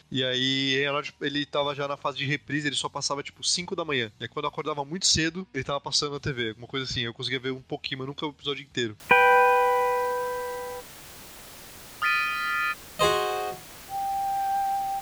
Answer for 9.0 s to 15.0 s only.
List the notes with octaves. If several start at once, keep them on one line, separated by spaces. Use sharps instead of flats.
B4 G5
D#6 F6 A6 B6 D7 D#7
F#4 G#4 C5 D#5
G5